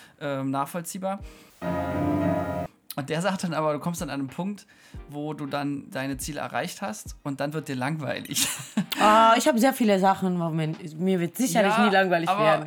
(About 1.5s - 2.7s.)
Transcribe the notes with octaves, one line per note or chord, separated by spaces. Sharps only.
F2 C#3 F3 D#5
G2 D3 F3
E5
F2 C#3 F3 D#5